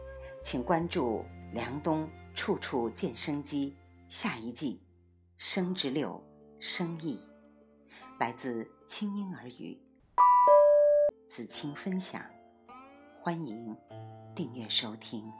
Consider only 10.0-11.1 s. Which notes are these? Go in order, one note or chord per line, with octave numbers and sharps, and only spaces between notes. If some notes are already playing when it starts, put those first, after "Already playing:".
B5 D6
D5